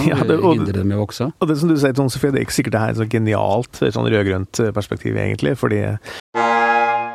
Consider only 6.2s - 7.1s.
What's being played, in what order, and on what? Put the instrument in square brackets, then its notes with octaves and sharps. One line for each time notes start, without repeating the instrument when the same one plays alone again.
[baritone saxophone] A#2 [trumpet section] D5 F5 G#5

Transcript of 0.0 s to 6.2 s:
Ja, det- og- Hindre dem i å vokse. Og det som du sier, Tone Sofie, det er ikke sikkert det her er så genialt fra et sånn rød-grønt perspektiv, egentlig. fordi er